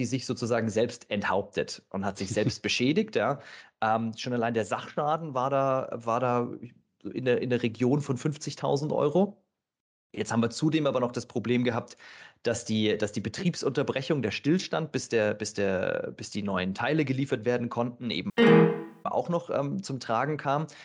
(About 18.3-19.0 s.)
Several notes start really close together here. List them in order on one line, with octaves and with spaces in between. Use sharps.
A#3 G#3 E3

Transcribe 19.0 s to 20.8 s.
auch noch ähm, zum Tragen kam.